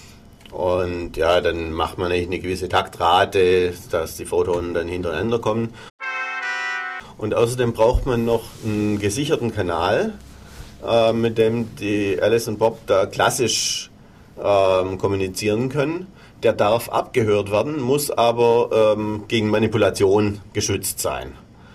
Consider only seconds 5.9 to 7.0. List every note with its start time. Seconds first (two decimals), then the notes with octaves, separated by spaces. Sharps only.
6.00 C4 F#4 A4 C5
6.42 G4 B4